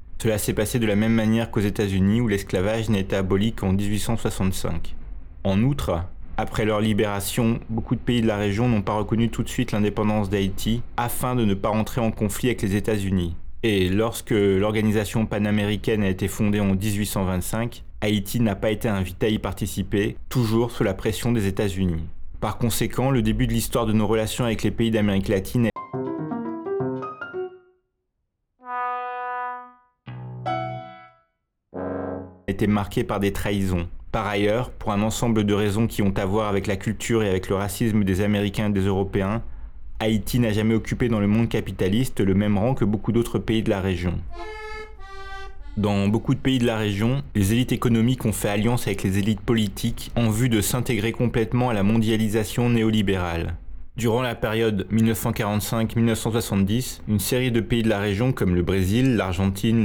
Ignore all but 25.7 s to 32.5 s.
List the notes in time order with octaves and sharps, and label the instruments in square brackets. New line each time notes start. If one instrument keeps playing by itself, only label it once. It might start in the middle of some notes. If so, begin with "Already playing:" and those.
[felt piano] C6
C3
E4
D#3
A#3
E4
G4
C3
D#6
F6
F#4
[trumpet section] B3
[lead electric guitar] B1
[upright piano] E4 F#5
[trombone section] C#2 F#2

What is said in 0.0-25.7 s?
Cela s'est passé de la même manière qu'aux États-Unis où l'esclavage été aboli qu'en 1865. En outre, après leur libération, beaucoup de pays de la région n'ont pas reconnu tout de suite l'indépendance d'Haïti afin de ne pas entrer en conflit avec les États-Unis. Et lorsque l'organisation panaméricaine a été fondée en 1825, Haïti n'a pas été invité à y participer, toujours sous la pression des États-Unis. Par conséquent, le début de l'histoire de nos relations avec les pays d'Amérique latine a